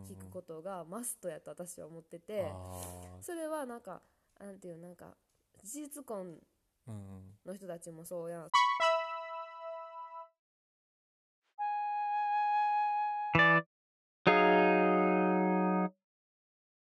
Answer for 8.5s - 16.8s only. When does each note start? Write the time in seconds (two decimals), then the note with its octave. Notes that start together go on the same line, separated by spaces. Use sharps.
8.54 B5 C#6
8.80 E5 B5 E6
11.59 G#5
13.35 E3 D5
14.27 F#3 D#4 G#4 F5